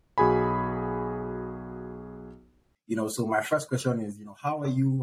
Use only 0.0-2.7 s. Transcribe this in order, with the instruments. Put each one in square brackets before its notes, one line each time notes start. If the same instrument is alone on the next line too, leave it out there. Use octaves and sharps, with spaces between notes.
[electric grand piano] B1 F#4 G#4 G#5 B5